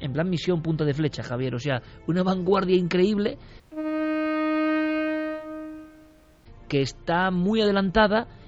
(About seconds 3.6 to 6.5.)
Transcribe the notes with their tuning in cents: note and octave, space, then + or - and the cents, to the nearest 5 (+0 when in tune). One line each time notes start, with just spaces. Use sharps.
D#4 -5